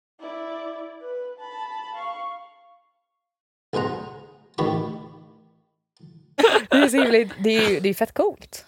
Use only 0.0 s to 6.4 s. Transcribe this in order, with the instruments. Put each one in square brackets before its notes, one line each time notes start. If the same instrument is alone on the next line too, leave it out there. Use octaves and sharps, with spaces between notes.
[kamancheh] E4 D5
B4
A5 B5
F5 C#6
[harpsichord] B1 G#4 C5 F#5 A#5
A1 D#3 G4 B5 C#6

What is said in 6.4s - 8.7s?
Det är, så himla, det är ju det är fett coolt.